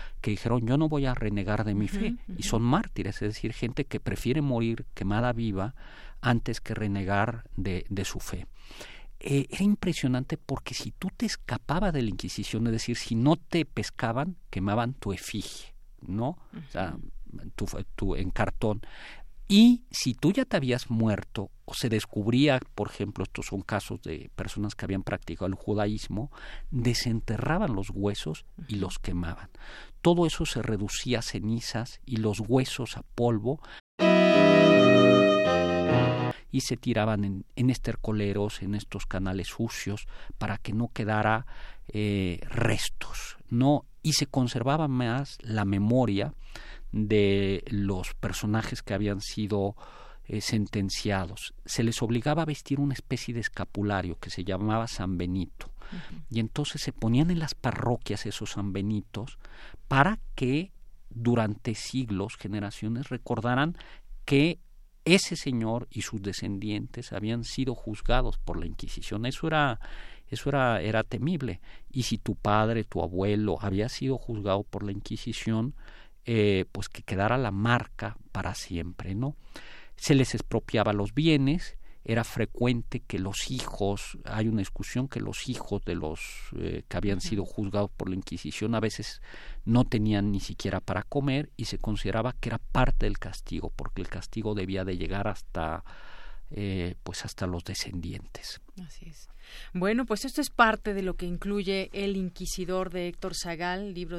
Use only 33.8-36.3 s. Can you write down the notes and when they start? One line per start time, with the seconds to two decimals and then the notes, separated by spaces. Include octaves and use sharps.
34.00 F#3 B3 E4 D#5
34.34 G2 E3
34.75 B2
35.45 F2 C4
35.86 B2 D#3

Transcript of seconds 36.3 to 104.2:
y se tiraban en, en estercoleros, en estos canales sucios, para que no quedara eh, restos, ¿no? Y se conservaba más la memoria de los personajes que habían sido eh, sentenciados. Se les obligaba a vestir una especie de escapulario que se llamaba San Benito. Y entonces se ponían en las parroquias esos San Benitos para que durante siglos, generaciones, recordaran que ese señor y sus descendientes habían sido juzgados por la Inquisición. Eso era, eso era, era temible. Y si tu padre, tu abuelo había sido juzgado por la Inquisición, eh, pues que quedara la marca para siempre, ¿no? Se les expropiaba los bienes, era frecuente que los hijos, hay una discusión que los hijos de los eh, que habían sido juzgados por la Inquisición a veces no tenían ni siquiera para comer y se consideraba que era parte del castigo, porque el castigo debía de llegar hasta eh, pues hasta los descendientes. Así es. Bueno, pues esto es parte de lo que incluye El Inquisidor de Héctor Zagal, libro